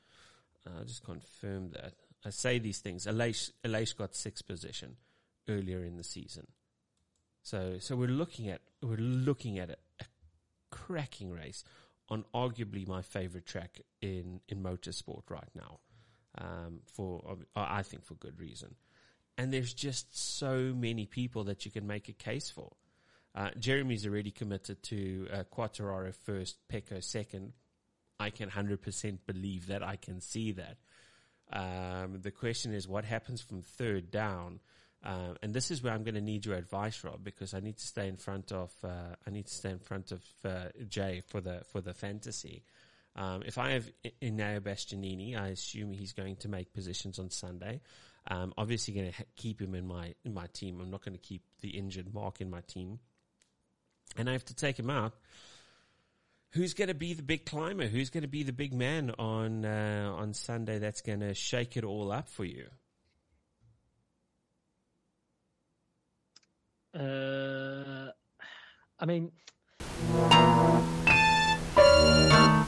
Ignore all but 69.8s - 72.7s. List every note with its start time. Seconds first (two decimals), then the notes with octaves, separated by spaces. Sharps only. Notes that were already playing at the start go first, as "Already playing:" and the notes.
69.96 A#2 E3
70.31 E2 A#5
71.07 A5 D#7 E7
71.77 D#2 C#5 D5 B5 F6
72.30 D#3 A3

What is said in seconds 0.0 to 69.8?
I'll just confirm that. I say these things. Aleix got sixth position earlier in the season. So, so we're looking at, we're looking at a, a cracking race on arguably my favorite track in, in motorsport right now. Um, for, I think for good reason. And there's just so many people that you can make a case for. Uh, Jeremy's already committed to uh, Quartararo first, Pecco second, I can 100% believe that. I can see that. Um, the question is what happens from third down? Um, and this is where I'm going to need your advice, Rob, because I need to stay in front of, uh, I need to stay in front of, uh, Jay for the, for the fantasy. Um, if I have Enea Bastianini, I assume he's going to make positions on Sunday. Um, obviously going to ha- keep him in my, in my team. I'm not going to keep the injured Marc in my team. And I have to take him out who's going to be the big climber? Who's going to be the big man on uh, on Sunday that's going to shake it all up for you? Uh, I mean,